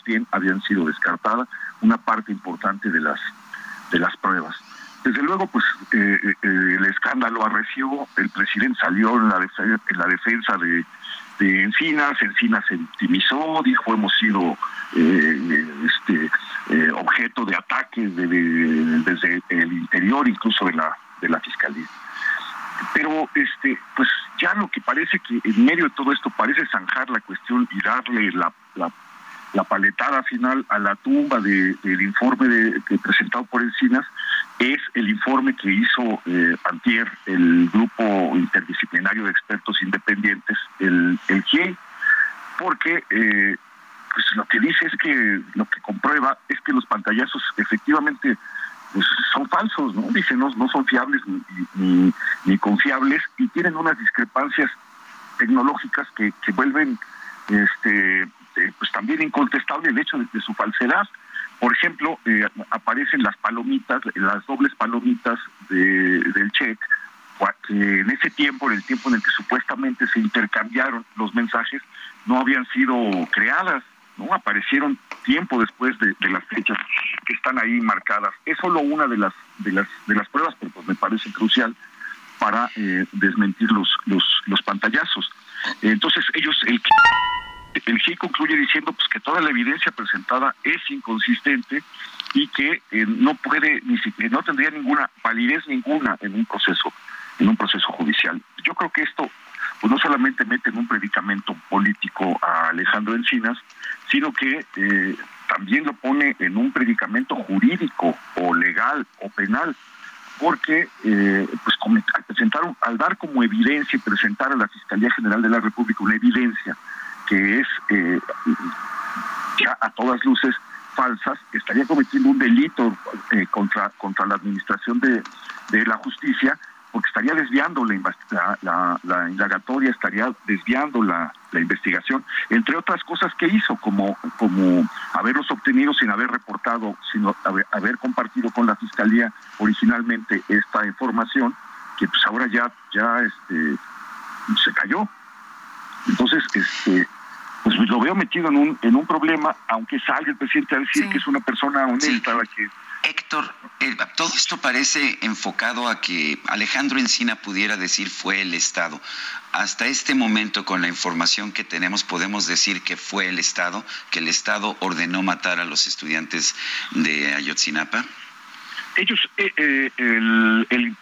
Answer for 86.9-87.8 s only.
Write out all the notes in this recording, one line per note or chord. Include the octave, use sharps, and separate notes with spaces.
A5
F6
A#5
B5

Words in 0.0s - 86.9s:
bien habían sido descartadas una parte importante de las de las pruebas. Desde luego, pues eh, eh, el escándalo arreció, el presidente salió en la, defensa, de, Encinas, Encinas se victimizó, dijo hemos sido eh, este objeto de ataques de, desde el interior, incluso de la de la fiscalía. Pero este, pues ya lo que parece que en medio de todo esto parece zanjar la cuestión y darle la, la, paletada final a la tumba de, del informe de, de presentado por Encinas es el informe que hizo eh, el grupo interdisciplinario de expertos independientes, el, el GIEI, porque eh, pues lo que dice es que lo que comprueba es que los pantallazos efectivamente pues son falsos, ¿no? Dice, no, son fiables ni, ni, confiables y tienen unas discrepancias tecnológicas que, que vuelven este eh, pues también incontestable el hecho de, de su falsedad. Por ejemplo, eh, aparecen las palomitas, las dobles palomitas de, del check, que en ese tiempo, en el tiempo en el que supuestamente se intercambiaron los mensajes, no habían sido creadas, no aparecieron tiempo después de, las fechas que están ahí marcadas. Es solo una de las de las de las pruebas, pero pues me parece crucial para eh, desmentir los los los pantallazos. Entonces ellos el